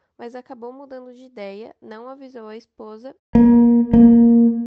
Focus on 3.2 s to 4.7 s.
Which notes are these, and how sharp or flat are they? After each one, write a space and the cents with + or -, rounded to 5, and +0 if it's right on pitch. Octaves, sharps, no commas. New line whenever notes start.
A#3 +25
A#3 +5